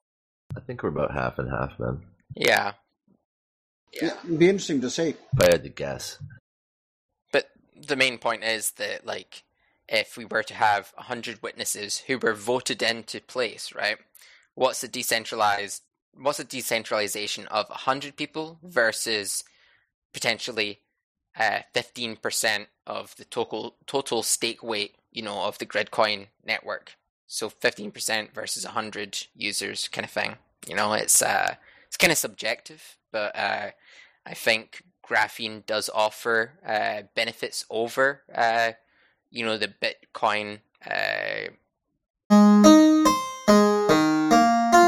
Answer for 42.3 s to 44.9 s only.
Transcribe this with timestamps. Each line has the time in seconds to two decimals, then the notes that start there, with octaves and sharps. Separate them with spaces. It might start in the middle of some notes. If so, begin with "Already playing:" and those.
Already playing: G#3
42.64 D#4
43.06 C5
43.48 G#3
43.89 D#3
44.31 A#3
44.73 F4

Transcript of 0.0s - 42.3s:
I think we're about half and half, man. Yeah. Yeah, it'd be interesting to see. If I had to guess. But the main point is that like if we were to have 100 witnesses who were voted into place, right? What's the decentralized, what's the decentralization of 100 people versus potentially uh, 15% of the total, total stake weight, you know, of the Gridcoin network? So 15% versus 100 users kind of thing. You know, it's, uh, it's kind of subjective, but, uh, I think graphene does offer uh, benefits over, uh, you know, the Bitcoin uh,